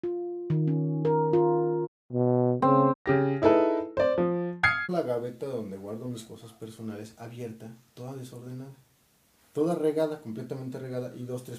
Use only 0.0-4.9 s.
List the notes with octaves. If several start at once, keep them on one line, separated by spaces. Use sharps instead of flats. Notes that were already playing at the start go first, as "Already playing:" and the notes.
F4
D#3
C#4
A#4
F4
B2
C#3 C4
C#3 G4 A#6
D#4 E4 G#4 A4 B4
C5 D5
F3
D#6 F6 G#6 C7 C#7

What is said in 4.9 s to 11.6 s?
la gaveta donde guardo mis cosas personales abierta, toda desordenada. Toda regada, completamente regada, y dos, tres